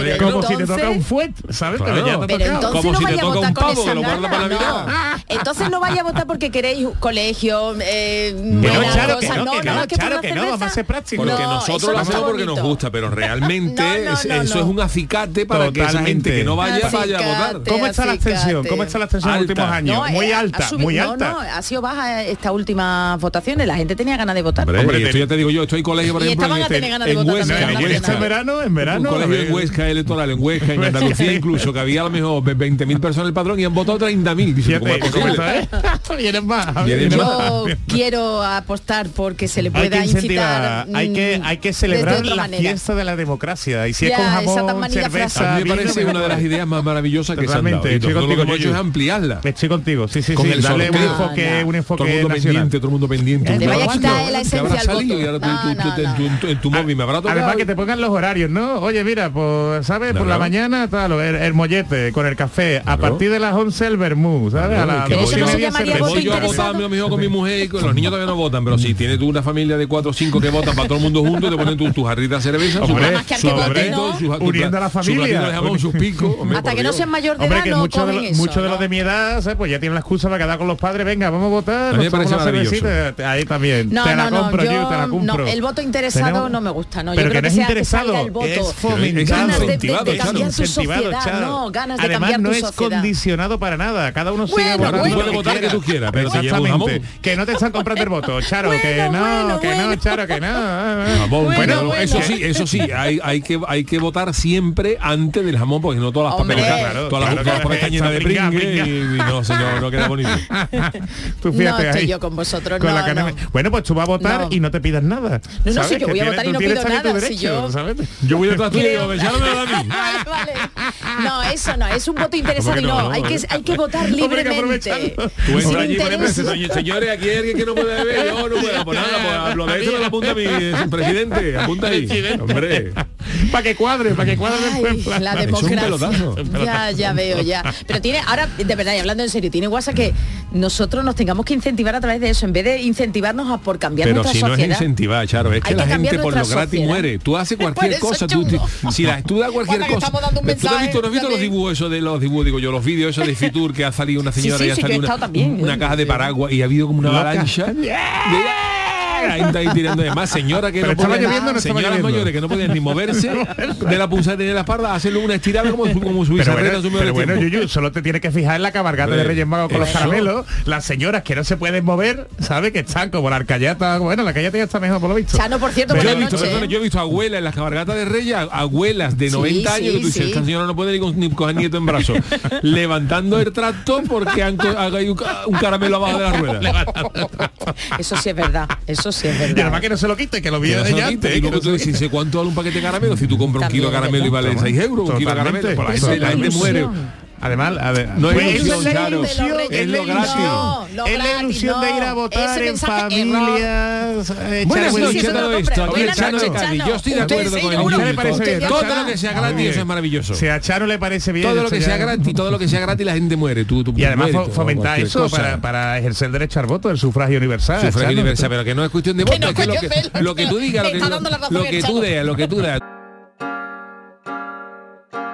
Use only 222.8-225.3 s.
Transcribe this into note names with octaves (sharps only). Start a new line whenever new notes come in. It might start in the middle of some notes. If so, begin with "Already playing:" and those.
Already playing: G3 A#3 C#4
G3 A#3 C#4
G3 A#3 C#4
G3 A#3 C#4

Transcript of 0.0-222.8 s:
Pero como entonces, si te toca un fuet, ¿sabes? Claro, pero ya te pero entonces como no si vaya te toca un pavo que lo guarda para No. Entonces no vaya a votar porque queréis colegio, eh, no, claro, que no, no, no, claro que no, vamos a ser prácticos. Porque nosotros lo hacemos porque nos gusta, pero realmente eso es un acicate para que esa gente que no vaya vaya a votar. ¿Cómo está la abstención? ¿Cómo está la abstención en los últimos años? Muy eh, alta, muy alta. No, ha sido baja estas últimas votaciones, la gente tenía ganas de votar. Hombre, esto ya te digo yo, estoy colegio, por ejemplo, en este- este verano, en verano verano. Un colegio en Huesca, él toral, en Huesca, en Andalucía incluso, que había a lo mejor 20.000 personas en el padrón y han votado 30.000. Yo quiero apostar porque se le pueda hay que incitar. Hay que, hay que celebrar la manera. fiesta de la democracia. Y si ya, es con jamón, cerveza. A mí me parece una de las ideas más maravillosas que Realmente, se han dado. Estoy contigo, lo que hemos hecho es ampliarla. Estoy contigo, sí, sí, con sí. El dale un enfoque, un enfoque todo el mundo nacional. pendiente, todo el mundo pendiente. Te vaya a quitar la esencia al voto. Tu móvil me habrá tocado. Además que te pongan los horarios, ¿no? Oye, mira, pues, ¿sabes? Por la mañana, tal, el, el mollete con el café. A partir de las 11 el vermú, ¿sabes? A las 12 y media se Voy yo a votar, a mi hijo, con mi mujer y con los niños todavía no votan, pero si tienes tú una familia de 4 o 5 que votan para todo el mundo junto, te ponen tu, jarrita de cerveza, su platito, uniendo a la familia, sus picos. Hasta que no seas mayor de edad, no muchos de, los de mi edad, ¿sabes? Pues ya tienen la excusa para quedar con los padres, venga, vamos a votar. A mí me parece maravilloso. Ahí también. te la compro, yo, te la compro. el voto interesado no me gusta, ¿no? Pero que no es interesado, es es fomentado, no, Además, no es condicionado para nada, cada uno sigue votar que tú quieras, pero que no te están comprando el voto, Charo, que no, que no, Charo, que no. Eh, eh. Bueno, eso sí, eso sí, hay, hay que hay que votar siempre antes del jamón porque no todas las todas las, de no, no, queda bonito. tú fíjate yo con vosotros. Bueno, pues tú vas a votar y no te pidas nada. No, no, yo voy a votar y no pido nada. Si yo digo, "Ya no me da a mí". Vale, vale. No, eso no, es un voto interesado y ¿Cómo que no, no? hay, que, hay que votar libremente. Tú entras allí, por ejemplo, interés. dices, "Oye, señores, aquí hay alguien que no puede beber, yo no puedo, pues nada, pues lo de eso me lo apunta mi eh, presidente, apunta ahí. Hombre. para que cuadre, para que cuadre Ay, la democracia. Ya, ya veo, ya. Pero tiene, ahora, de verdad, y hablando en serio, tiene WhatsApp que nosotros nos tengamos que incentivar a través de eso, en vez de incentivarnos a por cambiar Pero nuestra si no es sociedad. incentivar, Charo, es que que la gente por lo nuestra gratis sociedad. muere. Tú haces cualquier cosa, tú, si la, das cualquier que cosa. estamos dando un ¿Tú no has visto, no has visto los dibujos esos de los dibujos, digo yo, los vídeos esos de Fitur que ha salido una señora sí, y ha sí, yo he salido una, estado también. una caja de paraguas y ha habido como una avalancha. Gente ahí tirando de más, señora que Pero no estaba podían- lloviendo no señoras lloviendo. mayores que no podían ni moverse de la punzada de la espalda, hacerle una estirada como, como subirse Pero a bueno, su pero bueno, Yuyu, solo te tienes que fijar en la cabalgata de Hombre, Reyes Magos con los caramelos. Las señoras que no se pueden mover, ¿sabe? Que están como la arcayata. Bueno, la arcayata ya está mejor por lo visto. Chano, por cierto, Yo he, visto, noches. perdona, yo he visto abuelas en las cabalgatas de Reyes, abuelas de Sí, 90 años, que tú dices, sí. esta señora no puede ni, con- ni coger nieto en brazos, levantando el tractor porque han co- hay un, ca- un caramelo abajo de la rueda. Eso sí es verdad, eso sí es Y verdad. además que no se lo quite, que lo vio no ella quite. antes. Y luego no tú se- dices, ¿cuánto vale un paquete de caramelo? Si tú compras un kilo de caramelo y vale Totalmente. 6 euros, un kilo de caramelo, pues la Totalmente. gente, la gente Eso muere. Además, a ver, No es pues ilusión, es la Charo. ilusión, Es es la lo gratis. ilusión. No, lo Es la ilusión de ir a votar en familias. eh, Buenas noches a todo esto. Aquí el Chano de Cádiz. Yo estoy de acuerdo con el seguro. ¿Qué le Yuyu. parece bien? Todo lo que sea gratis eso es maravilloso. Si a Charo le parece bien. Todo lo que sea gratis, todo lo que sea gratis la gente muere. Tú, tú Y además fomentar eso para, para ejercer el derecho al voto, el sufragio universal. Sufragio universal, pero que no es cuestión de voto, lo que, tú digas, lo que, tú veas, lo que tú veas.